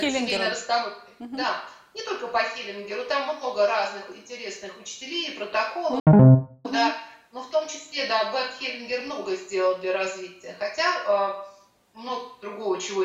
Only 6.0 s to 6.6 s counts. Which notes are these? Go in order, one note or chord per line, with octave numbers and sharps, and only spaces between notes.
D#3
G#3
C3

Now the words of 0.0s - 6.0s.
семейной расстановке. Мгм. Да, не только по Хеллингеру, там много разных интересных учителей, протоколов,